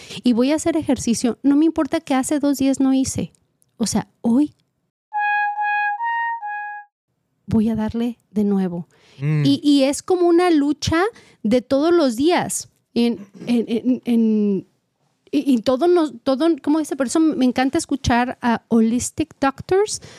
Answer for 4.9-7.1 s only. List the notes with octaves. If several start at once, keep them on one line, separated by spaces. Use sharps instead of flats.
G#5
G#5
A#5
G#5